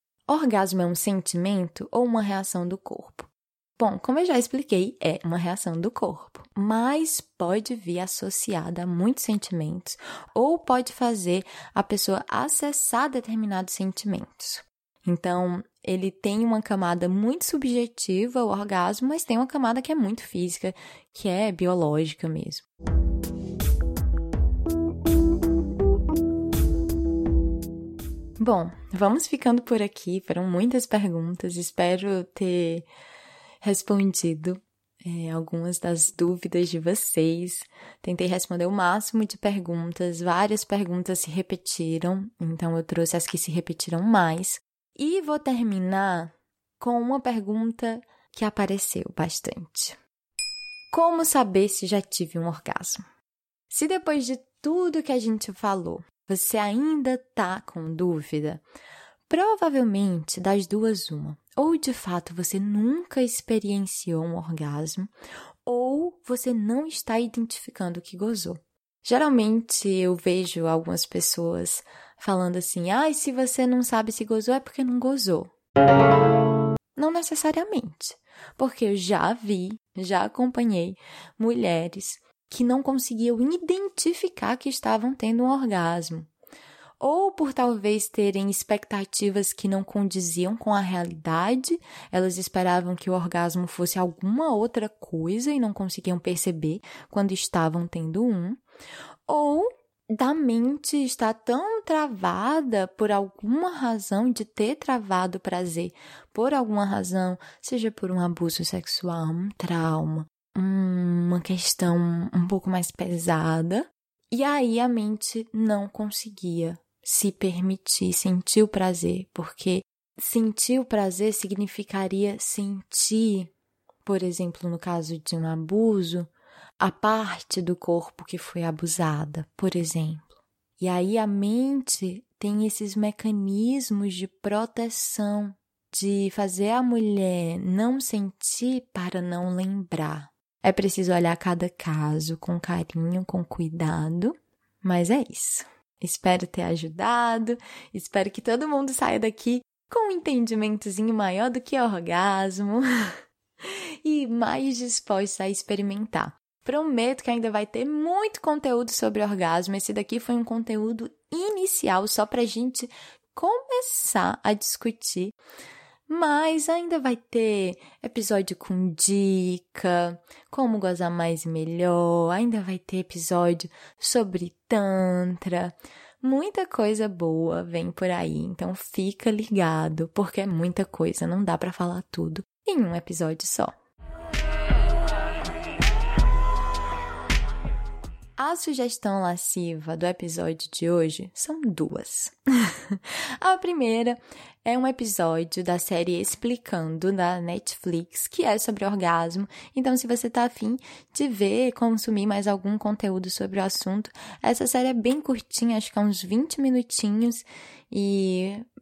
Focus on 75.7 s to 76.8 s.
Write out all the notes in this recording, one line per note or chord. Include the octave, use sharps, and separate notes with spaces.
C#3
A#3
A3
E4